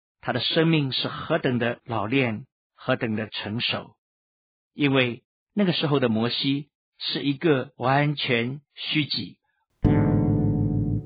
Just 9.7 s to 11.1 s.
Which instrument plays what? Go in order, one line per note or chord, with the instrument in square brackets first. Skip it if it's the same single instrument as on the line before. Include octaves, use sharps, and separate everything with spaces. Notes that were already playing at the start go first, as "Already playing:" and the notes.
[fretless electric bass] A1 G#2 B2 D3